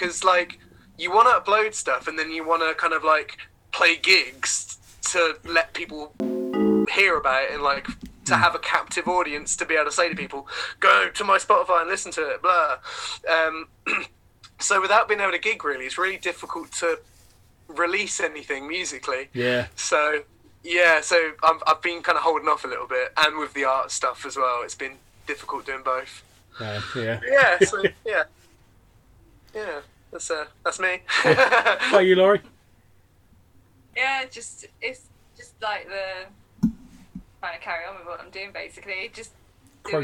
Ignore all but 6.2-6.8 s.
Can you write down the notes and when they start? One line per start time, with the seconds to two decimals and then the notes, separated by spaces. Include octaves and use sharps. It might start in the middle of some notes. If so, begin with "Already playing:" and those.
Already playing: A3 C4 F#4 C5 E5
6.53 G#3 D#4 F#4 A4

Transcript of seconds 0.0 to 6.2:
because, like, you want to upload stuff and then you want to kind of like play gigs to let people